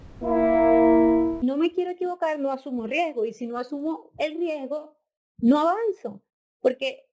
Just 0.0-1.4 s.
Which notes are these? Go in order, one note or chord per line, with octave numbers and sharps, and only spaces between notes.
A#3 E4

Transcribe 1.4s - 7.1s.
no me quiero equivocar, no asumo riesgo. Y si no asumo el riesgo, no avanzo. Porque